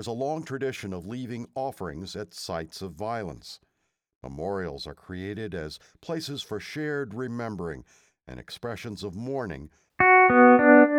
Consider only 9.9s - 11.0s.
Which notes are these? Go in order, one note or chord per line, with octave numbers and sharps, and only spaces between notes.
F#4
B3
D4